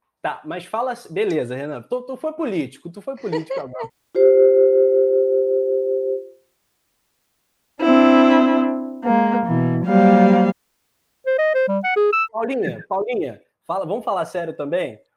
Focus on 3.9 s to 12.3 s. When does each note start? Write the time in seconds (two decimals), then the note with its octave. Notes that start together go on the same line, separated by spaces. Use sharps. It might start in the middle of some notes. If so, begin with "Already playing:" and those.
4.15 F4 G4 C5
7.81 C4 D4 E4
9.04 G#3 A#3
9.45 B2 E3
9.84 F#3 G3 A#3 G4 C5 F5
11.26 C5
11.38 D#5
11.54 C5
11.68 G3
11.84 F#5
11.96 G#4
12.12 E6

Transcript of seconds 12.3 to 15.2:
Paulinha, Paulinha, fala, vamos falar sério também?